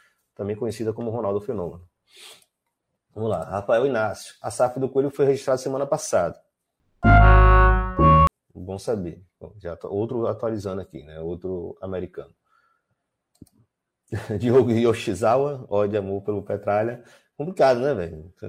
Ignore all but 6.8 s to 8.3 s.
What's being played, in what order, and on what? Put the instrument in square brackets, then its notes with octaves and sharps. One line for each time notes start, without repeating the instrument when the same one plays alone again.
[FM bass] G#1 [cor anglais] F5
[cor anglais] F#3
[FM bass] D#2 [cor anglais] C#5